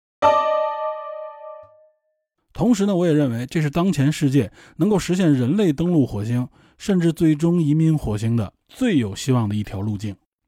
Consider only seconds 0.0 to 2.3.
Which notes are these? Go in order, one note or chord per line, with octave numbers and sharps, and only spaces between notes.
D5 D#5 A5 D6